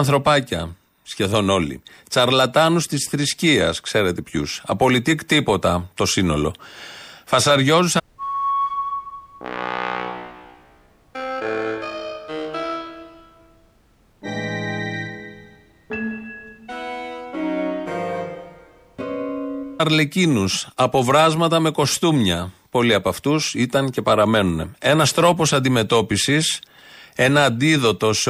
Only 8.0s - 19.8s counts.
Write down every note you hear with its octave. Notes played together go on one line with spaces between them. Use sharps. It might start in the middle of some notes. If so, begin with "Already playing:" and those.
C#6
B1
C4
A2
D#5
D#3
E4
A2 E3 G#3 D4 G5 A#6 B6
A3 G#6 E7
B3 E4 F#5
F#3 C#4 D#4
G2 D#3 F3
C#4 B4 C5 D#5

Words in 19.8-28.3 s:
αρλεκίνους, αποβράσματα με κοστούμια. Πολλοί από αυτούς ήταν και παραμένουν. Ένας τρόπος αντιμετώπισης, ένα αντίδοτο σε